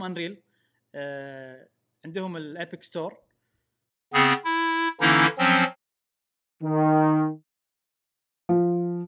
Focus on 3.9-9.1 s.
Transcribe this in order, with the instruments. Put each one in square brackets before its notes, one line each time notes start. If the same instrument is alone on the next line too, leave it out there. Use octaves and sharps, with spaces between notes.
[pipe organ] C#3 B3 C4 G#4
E4
D3 E3 A#3 C#4 D#4 E4
F3 F#3 C4 C#4
[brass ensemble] D#3
[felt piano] F3